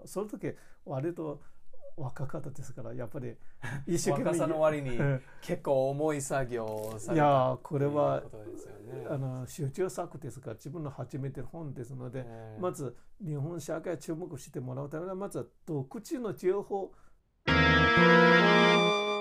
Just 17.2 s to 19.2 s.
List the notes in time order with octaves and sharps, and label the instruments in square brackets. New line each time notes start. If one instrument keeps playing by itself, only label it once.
[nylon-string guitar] E2 D#3 C4 [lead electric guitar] A#3 A#4 [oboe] E4
[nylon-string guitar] F3 [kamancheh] B4
[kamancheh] G#3 D6